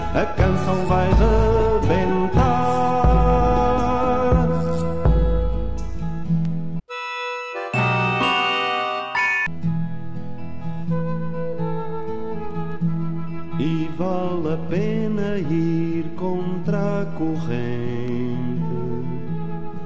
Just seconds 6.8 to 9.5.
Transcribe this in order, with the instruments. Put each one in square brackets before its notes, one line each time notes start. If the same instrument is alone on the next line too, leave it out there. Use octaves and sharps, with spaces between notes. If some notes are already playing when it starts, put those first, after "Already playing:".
[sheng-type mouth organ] B4 E6
F4 G4 D5
[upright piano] B1 B2 [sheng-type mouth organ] G4 D#5 F#5 [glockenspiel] E7
[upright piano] B3 B4 [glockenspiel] C#6 F7
[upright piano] B5 [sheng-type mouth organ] F6 [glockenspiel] A6 C#7 D#7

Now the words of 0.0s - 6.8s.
a canção vai rebentar.